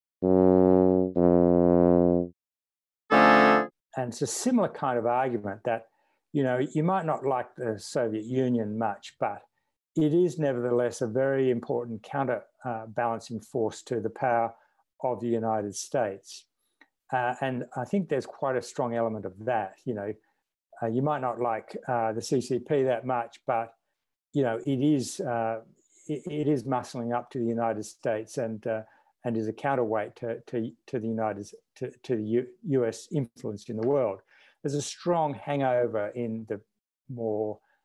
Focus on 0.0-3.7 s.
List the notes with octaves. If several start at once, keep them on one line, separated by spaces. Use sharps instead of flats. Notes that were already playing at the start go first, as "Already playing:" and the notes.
F#2
F2
D3 F3 A3 C#4 G#4 A4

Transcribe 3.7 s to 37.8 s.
and it's a similar kind of argument that, you know, you might not like the Soviet Union much, but it is nevertheless a very important counterbalancing uh, force to the power of the United States. Uh, and I think there's quite a strong element of that. You know, uh, you might not like uh, the CCP that much, but you know, it is uh, it, it is muscling up to the United States and uh, and is a counterweight to, to, to the United to, to the U, US influence in the world. There's a strong hangover in the more,